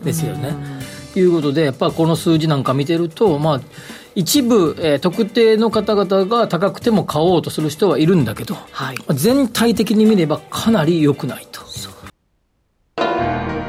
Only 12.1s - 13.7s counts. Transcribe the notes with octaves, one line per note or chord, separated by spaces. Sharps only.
E3 A#3 F4 F#4 B4
E1 D#2
D#3 A#4